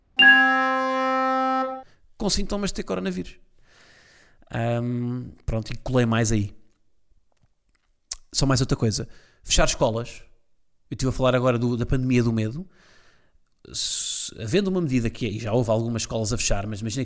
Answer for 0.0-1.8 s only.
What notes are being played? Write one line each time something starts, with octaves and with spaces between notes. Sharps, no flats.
C4 G#6 F7